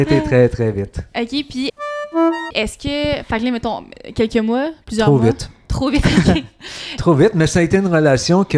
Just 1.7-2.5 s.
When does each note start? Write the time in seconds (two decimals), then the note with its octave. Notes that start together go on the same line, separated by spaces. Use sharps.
1.79 D5
2.14 E4
2.32 A#5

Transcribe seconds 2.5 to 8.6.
est-ce que... Fait que là, mettons, quelques mois, plusieurs Trop mois? vite. Trop vite, OK. Trop vite, mais ça a été une relation qui